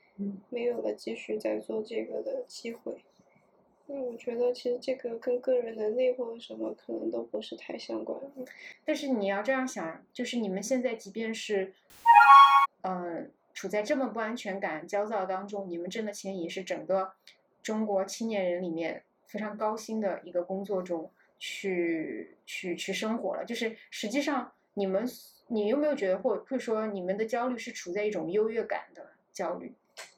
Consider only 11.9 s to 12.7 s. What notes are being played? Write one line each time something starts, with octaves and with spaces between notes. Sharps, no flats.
A#5
G#5
F6
C#6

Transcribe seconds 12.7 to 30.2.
呃处在这么不安全感、焦躁当中，你们挣的钱也是整个中国青年人里面非常高薪的一个工作中去去去生活了。就是实际上你们，你有没有觉得或会说你们的焦虑是处在一种优越感的焦虑？